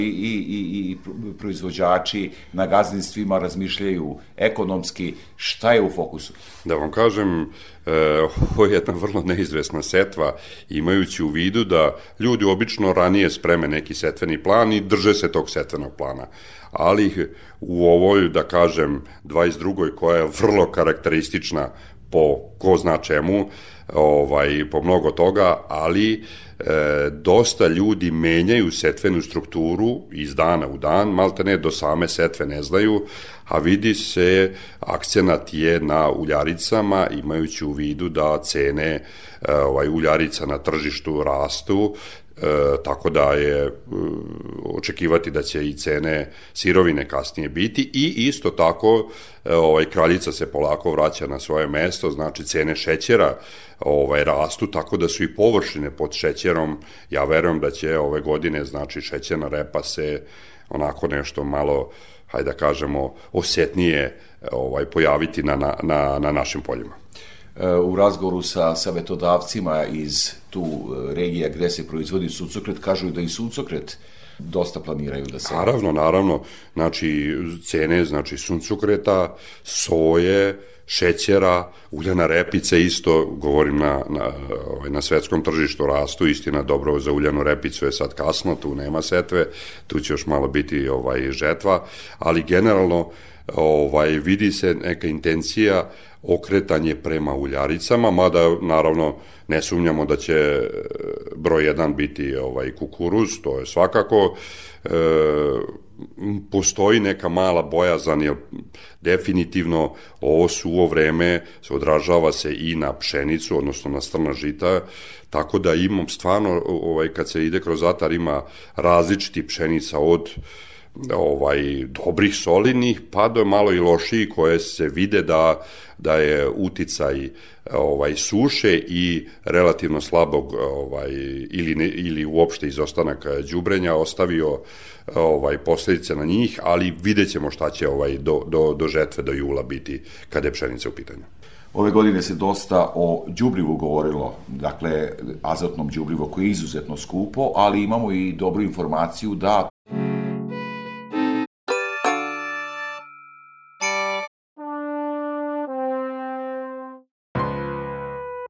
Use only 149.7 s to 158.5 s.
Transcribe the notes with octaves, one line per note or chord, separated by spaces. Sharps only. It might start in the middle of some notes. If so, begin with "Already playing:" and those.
C#3 F#3 A3
B4
C4 D#4 A4
G4 B4 D5 A5 F6 D#7
D3 F#4 F5 E6 D7
G3 D5 A5 C#7 D7
D4
C4
C#2 F3 B4 C6